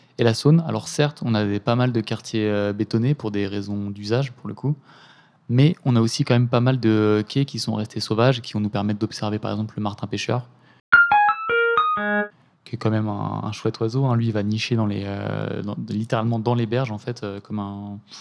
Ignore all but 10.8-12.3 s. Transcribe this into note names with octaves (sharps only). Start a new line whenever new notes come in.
F6
G#5
E6
A#4
D#6
G#3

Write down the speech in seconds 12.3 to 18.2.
qui est quand même un, un chouette oiseau. hein. Lui, il va nicher dans les, euh, littéralement dans les berges, en fait, comme, un,